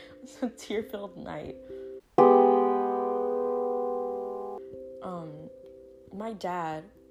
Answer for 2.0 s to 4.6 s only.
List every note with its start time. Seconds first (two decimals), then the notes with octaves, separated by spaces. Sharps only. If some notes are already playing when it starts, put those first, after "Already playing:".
2.18 G#3 B3 G4